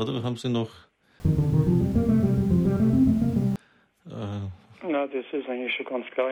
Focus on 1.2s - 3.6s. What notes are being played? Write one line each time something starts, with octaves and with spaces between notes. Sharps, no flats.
F2 D#3
F2 D3
C3 D#3
C3 F3
F2 G3
F2 A#3
C3 A3
C3 G3
F2 G3
F2 F3
C3 G3
C3 A3
F2 C4
F2 A3
C3 A#3
C3 G3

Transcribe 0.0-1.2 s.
Oder haben Sie noch...